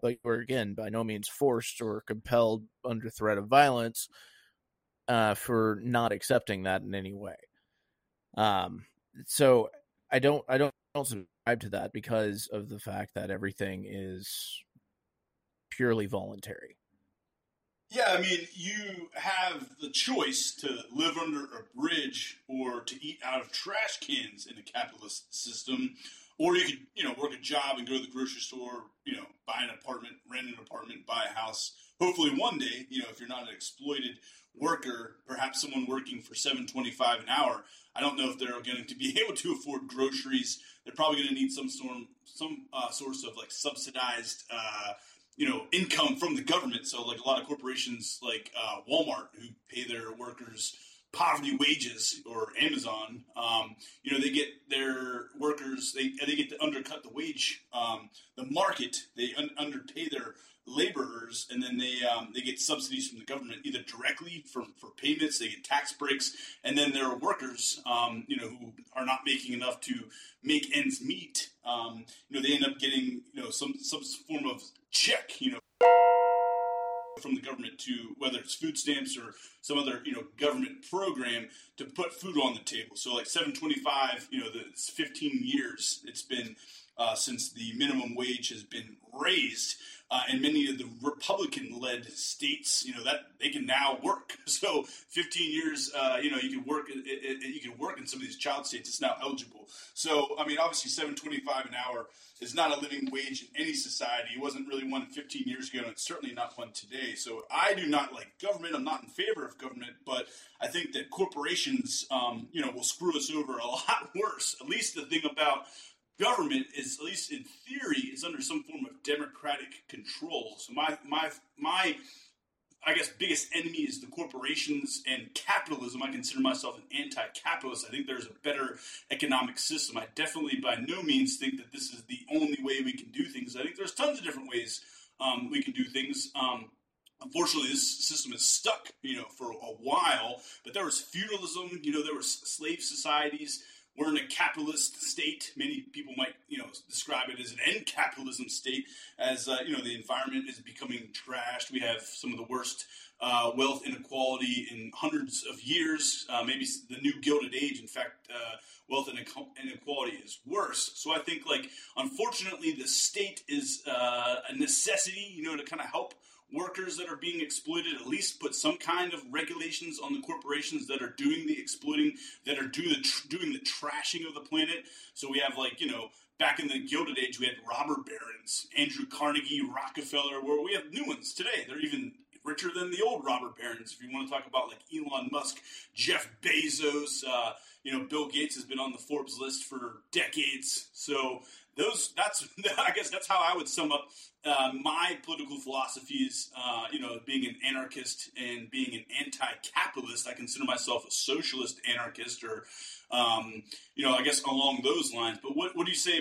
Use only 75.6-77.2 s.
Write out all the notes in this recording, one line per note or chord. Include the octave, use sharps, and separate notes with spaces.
B4 F5 A#5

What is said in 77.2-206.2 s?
from the government to whether it's food stamps or some other you know government program to put food on the table. So like 725 you know the 15 years it's been uh, since the minimum wage has been raised, uh, and many of the Republican-led states, you know, that they can now work. So, 15 years, uh, you know, you can work. It, it, you can work in some of these child states. It's now eligible. So, I mean, obviously, 7.25 an hour is not a living wage in any society. It wasn't really one 15 years ago, and it's certainly not one today. So, I do not like government. I'm not in favor of government, but I think that corporations, um, you know, will screw us over a lot worse. At least the thing about government is, at least in theory, is under some form of democratic control. So my my my I guess biggest enemy is the corporations and capitalism. I consider myself an anti-capitalist. I think there's a better economic system. I definitely by no means think that this is the only way we can do things. I think there's tons of different ways um, we can do things. Um, Unfortunately, this system is stuck, you know, for a while. But there was feudalism, you know, there were slave societies we're in a capitalist state. Many people might, you know, describe it as an end capitalism state, as uh, you know, the environment is becoming trashed. We have some of the worst uh, wealth inequality in hundreds of years. Uh, maybe the new Gilded Age. In fact, uh, wealth inequality is worse. So I think, like, unfortunately, the state is uh, a necessity, you know, to kind of help workers that are being exploited at least put some kind of regulations on the corporations that are doing the exploiting that are the tr- doing the trashing of the planet. So we have like you know back in the gilded age we had robber barons andrew carnegie rockefeller where we have new ones today. They're even richer than the old robber barons. If you want to talk about like elon musk jeff bezos uh, you know bill gates has been on the forbes list for decades. So those that's i guess that's how i would sum up uh, my political philosophies, uh, you know, being an anarchist and being an anti-capitalist, I consider myself a socialist anarchist, or um, you know, I guess along those lines. But what what do you say